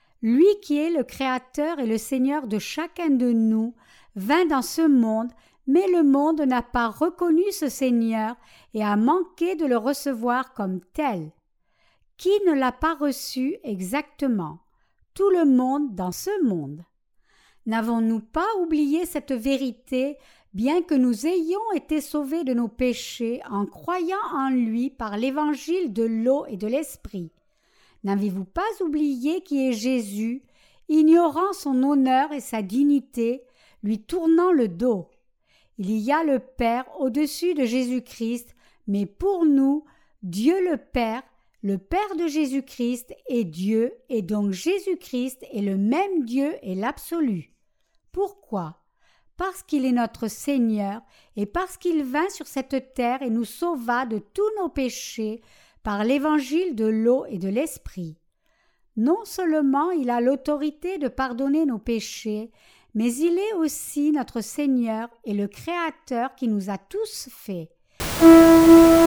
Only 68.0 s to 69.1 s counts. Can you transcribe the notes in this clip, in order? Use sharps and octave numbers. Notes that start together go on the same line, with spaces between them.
E4
E4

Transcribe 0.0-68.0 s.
lui qui est le Créateur et le Seigneur de chacun de nous vint dans ce monde, mais le monde n'a pas reconnu ce Seigneur et a manqué de le recevoir comme tel. Qui ne l'a pas reçu exactement? Tout le monde dans ce monde. N'avons-nous pas oublié cette vérité, bien que nous ayons été sauvés de nos péchés en croyant en lui par l'évangile de l'eau et de l'esprit? N'avez-vous pas oublié qui est Jésus, ignorant son honneur et sa dignité, lui tournant le dos? Il y a le Père au-dessus de Jésus-Christ, mais pour nous, Dieu le Père, le Père de Jésus-Christ est Dieu, et donc Jésus-Christ est le même Dieu et l'absolu. Pourquoi? Parce qu'il est notre Seigneur et parce qu'il vint sur cette terre et nous sauva de tous nos péchés par l'évangile de l'eau et de l'esprit. Non seulement il a l'autorité de pardonner nos péchés, mais il est aussi notre Seigneur et le Créateur qui nous a tous faits.